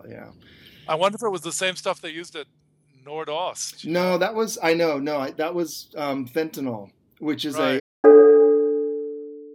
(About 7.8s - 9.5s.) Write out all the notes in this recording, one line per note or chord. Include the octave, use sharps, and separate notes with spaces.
D4 A4 C#5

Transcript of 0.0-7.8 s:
Yeah. I wonder if it was the same stuff they used at Nordost. No, that was I know. No, that was um, fentanyl, which is right.